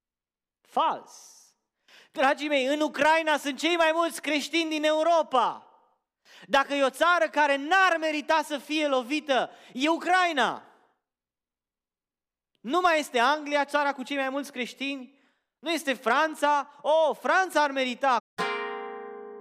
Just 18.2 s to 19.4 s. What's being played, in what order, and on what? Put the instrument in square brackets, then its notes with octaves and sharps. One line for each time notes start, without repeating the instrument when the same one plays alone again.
[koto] G#3 A#3 C4 G#4 A#4 G5